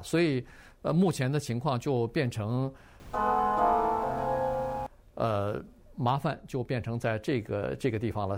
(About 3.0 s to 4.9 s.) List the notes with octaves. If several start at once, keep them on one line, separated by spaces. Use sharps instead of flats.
G#3 B3 A4 B4
E3 A3 A#3 A4
C3
F#5 G#5 A#5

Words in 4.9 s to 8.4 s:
呃麻烦，就变成在这个这个地方了。